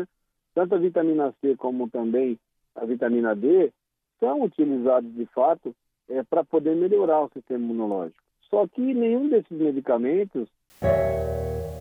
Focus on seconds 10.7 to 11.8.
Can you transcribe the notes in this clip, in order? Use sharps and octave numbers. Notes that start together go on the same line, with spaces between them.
D#2 A#2 C#5 E5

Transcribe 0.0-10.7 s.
é? Tanto a vitamina C como também a vitamina D são utilizados de fato é, para poder melhorar o sistema imunológico. Só que nenhum desses medicamentos